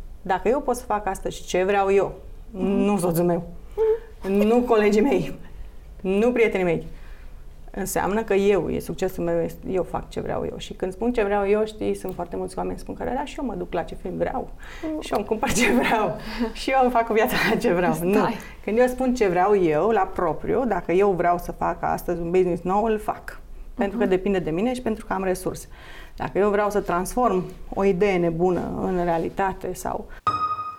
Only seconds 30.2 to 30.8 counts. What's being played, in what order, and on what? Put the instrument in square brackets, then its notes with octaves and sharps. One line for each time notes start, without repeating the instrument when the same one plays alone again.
[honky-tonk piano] D#6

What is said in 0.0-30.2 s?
Dacă eu pot să fac astăzi ce vreau eu, mm. nu soțul meu, mm. nu colegii mei, nu prietenii mei, înseamnă că eu, e succesul meu, eu fac ce vreau eu. Și când spun ce vreau eu, știi, sunt foarte mulți oameni spun că da, și eu mă duc la ce film vreau. Mm. Și eu îmi cumpăr ce vreau. și eu îmi fac viața la ce vreau. Stai. Nu. Când eu spun ce vreau eu, la propriu, dacă eu vreau să fac astăzi un business nou, îl fac. Pentru că mhm. depinde de mine și pentru că am resurse. Dacă eu vreau să transform o idee nebună în realitate sau,